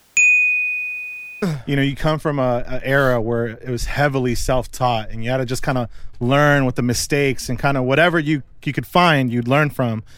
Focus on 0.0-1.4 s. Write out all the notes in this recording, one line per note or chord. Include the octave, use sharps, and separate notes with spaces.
D#7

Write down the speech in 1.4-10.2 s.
you know, you come from a, a era where it was heavily self taught, and you had to just kind of learn with the mistakes and kind of whatever you you could find, you'd learn from.